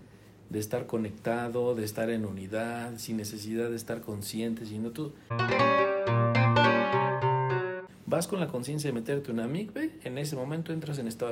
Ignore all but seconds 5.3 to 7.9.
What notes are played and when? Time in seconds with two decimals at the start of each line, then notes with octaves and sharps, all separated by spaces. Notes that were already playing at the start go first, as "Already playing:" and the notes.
Already playing: A#2
5.39 F#4
5.48 G3 C4
5.59 C#4
5.78 G3
6.07 A#2
6.35 A#2 C4
6.56 D4
6.64 G3 C#4
6.92 C3
7.22 C3
7.50 F#3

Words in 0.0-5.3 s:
de estar conectado, de estar en unidad, sin necesidad de estar consciente, sino tú